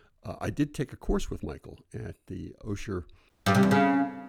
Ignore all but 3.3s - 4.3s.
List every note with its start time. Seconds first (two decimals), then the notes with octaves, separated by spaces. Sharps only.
3.46 G2
3.55 C3
3.63 E2
3.71 C#3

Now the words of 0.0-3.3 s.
Uh, I did take a course with Michael at the Osher